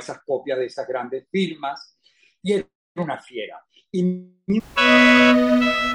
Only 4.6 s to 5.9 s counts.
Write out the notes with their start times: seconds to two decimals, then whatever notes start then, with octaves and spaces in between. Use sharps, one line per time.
4.77 B3 B4 C#5 D#5 E5
5.61 E5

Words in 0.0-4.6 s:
esas copias de esas grandes firmas y era una fiera. Y mi